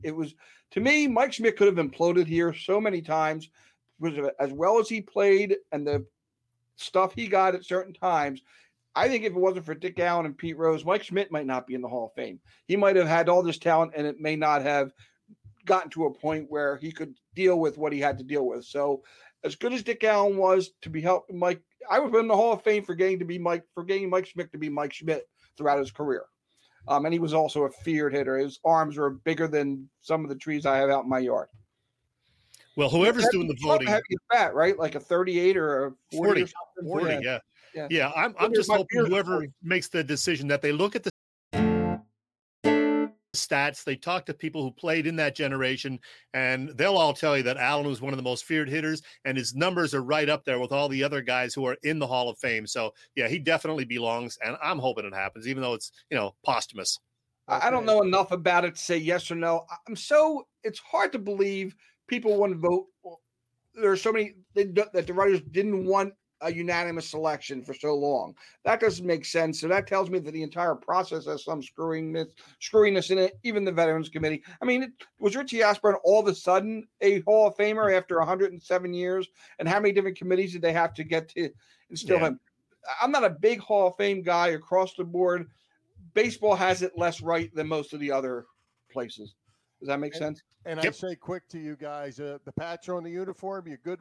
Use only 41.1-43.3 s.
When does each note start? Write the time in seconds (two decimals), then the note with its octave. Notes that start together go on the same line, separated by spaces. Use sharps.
41.53 F2 D3 F3 A3
42.64 A3 D4 A4 C#5 E5